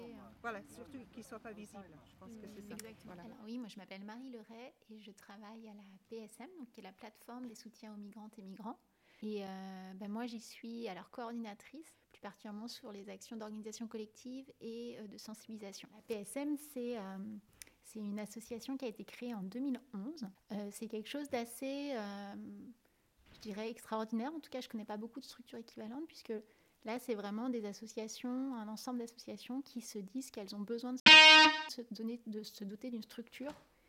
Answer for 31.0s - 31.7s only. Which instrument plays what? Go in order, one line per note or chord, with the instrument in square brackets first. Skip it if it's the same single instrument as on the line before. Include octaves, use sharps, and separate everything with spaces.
[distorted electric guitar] D#4